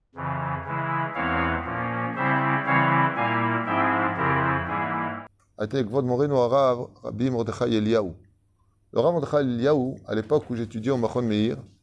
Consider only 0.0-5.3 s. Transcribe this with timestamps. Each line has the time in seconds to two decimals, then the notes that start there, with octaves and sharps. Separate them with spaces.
0.15 F2 C#3 E3
0.65 C#3 E3 G#3 E4
1.14 E2 E3 G#3 C4 E4 C#5 F5
1.65 A#2 F3 A#3 C#4
2.15 C#3 G3 C4 E4 C5 E5
2.66 C#3 E3 G3 C4 E4 C#5 F5
3.16 A#2 G3 A#3 E4 F5 G#5
3.66 G#2 F3 G#3 C4 E4 E5 G5
4.16 F2 C#3 F3 C4 E4 G4 A#4
4.67 G#2 E3 G3 A#3 E4 G#4